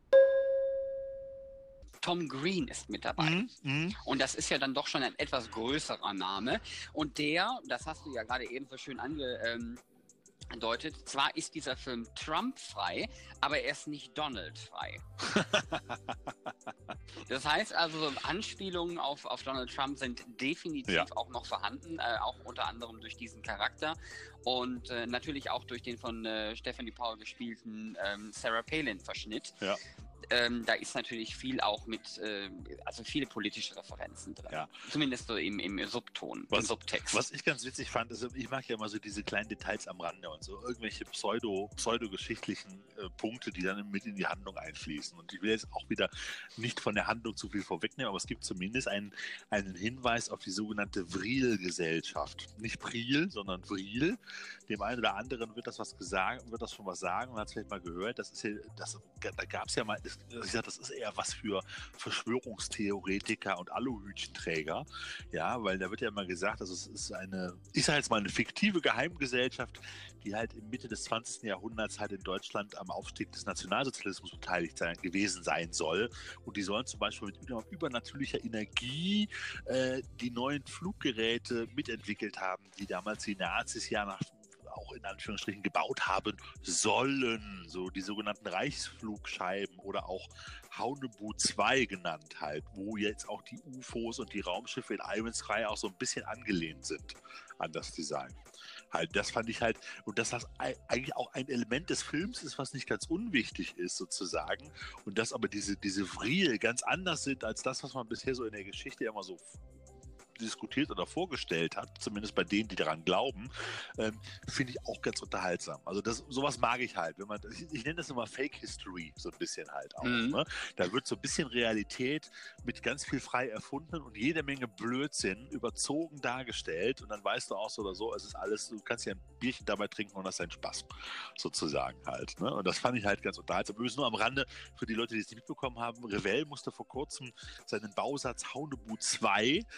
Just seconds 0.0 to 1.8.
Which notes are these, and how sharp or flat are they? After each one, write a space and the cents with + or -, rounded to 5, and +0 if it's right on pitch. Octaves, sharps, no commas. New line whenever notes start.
C#5 -45